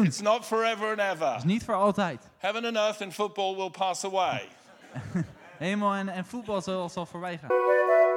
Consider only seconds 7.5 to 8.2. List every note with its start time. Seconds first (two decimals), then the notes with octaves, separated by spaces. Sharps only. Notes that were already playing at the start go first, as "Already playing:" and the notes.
Already playing: F#4 B4
7.66 D5
7.87 E5